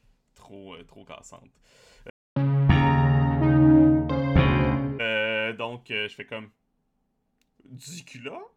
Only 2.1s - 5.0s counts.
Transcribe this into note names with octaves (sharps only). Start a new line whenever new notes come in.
C#3
D#2 A#5
D#4
C#3 C5
D2 B2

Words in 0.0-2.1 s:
trop, euh, trop cassante.